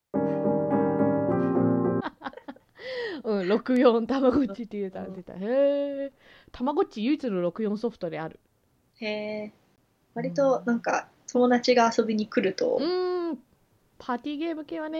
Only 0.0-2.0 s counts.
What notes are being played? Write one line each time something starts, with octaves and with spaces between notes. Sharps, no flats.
D#3 G3 C#4
D#3 G3 C#4
D#3 G3 C#4
D#3 G3 C#4
A#2 F3 C4 G4
A#2 F3 C4 G4
F3 C4 G4